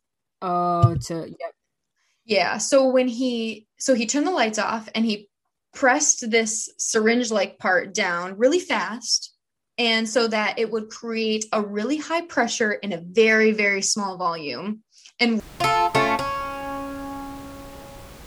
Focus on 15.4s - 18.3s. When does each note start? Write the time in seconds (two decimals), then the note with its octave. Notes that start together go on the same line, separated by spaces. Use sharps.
15.60 F4 A4
15.95 A3 C#4 F4
16.19 C#4